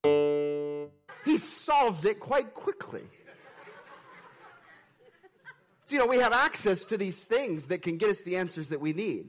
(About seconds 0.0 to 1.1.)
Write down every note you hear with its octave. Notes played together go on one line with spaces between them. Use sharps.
D3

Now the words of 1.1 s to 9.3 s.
he solved it quite quickly. So, you know, we have access to these things that can get us the answers that we need.